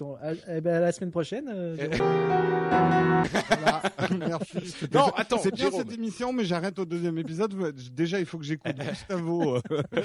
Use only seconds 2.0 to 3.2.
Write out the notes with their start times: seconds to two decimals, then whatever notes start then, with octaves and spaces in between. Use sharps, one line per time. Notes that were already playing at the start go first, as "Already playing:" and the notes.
Already playing: C#3 E3 B3 G4 A#4
2.30 F#4
2.71 F#2 E3 B3 F#4
2.91 F#4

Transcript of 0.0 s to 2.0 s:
On- ah, eh ben, la semaine prochaine. euh.